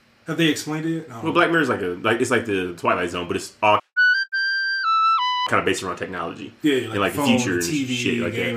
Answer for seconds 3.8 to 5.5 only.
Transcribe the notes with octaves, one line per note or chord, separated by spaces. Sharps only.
F#6
G6
G6
E6
B5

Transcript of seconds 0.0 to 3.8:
Have they explained it? No. Well, Black Mirror is like a like it's like the Twilight Zone, but it's all